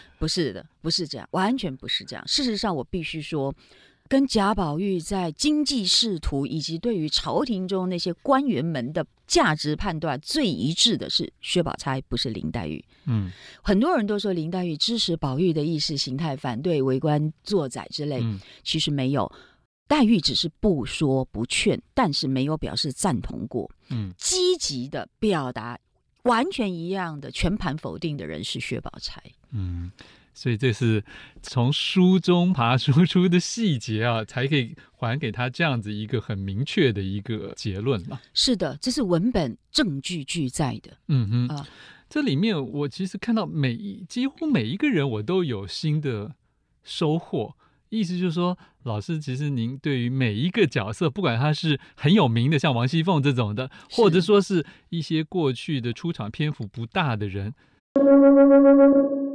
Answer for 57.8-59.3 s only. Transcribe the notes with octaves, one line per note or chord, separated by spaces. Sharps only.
C#4 C#5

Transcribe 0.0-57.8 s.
不是的，不是这样，完全不是这样。事实上，我必须说。跟贾宝玉在经济仕途以及对于朝廷中那些官员们的价值判断最一致的是薛宝钗，不是林黛玉。嗯，很多人都说林黛玉支持宝玉的意识形态，反对为官作宰之类。嗯，其实没有，黛玉只是不说不劝，但是没有表示赞同过。嗯，积极的表达完全一样的全盘否定的人是薛宝钗。嗯。所以这是从书中爬输出的细节啊，才可以还给他这样子一个很明确的一个结论嘛。是的，这是文本证据俱在的。嗯哼啊，这里面我其实看到每一几乎每一个人，我都有新的收获。意思就是说，老师其实您对于每一个角色，不管他是很有名的，像王熙凤这种的，或者说是一些过去的出场篇幅不大的人，